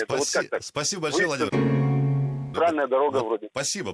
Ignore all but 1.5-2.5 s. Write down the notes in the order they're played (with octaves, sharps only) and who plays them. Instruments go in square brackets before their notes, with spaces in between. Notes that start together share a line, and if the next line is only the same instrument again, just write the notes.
[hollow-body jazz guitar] C#3 A3 A#3 C4 F#4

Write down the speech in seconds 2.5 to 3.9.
Центральная дорога вот, вроде. Спасибо.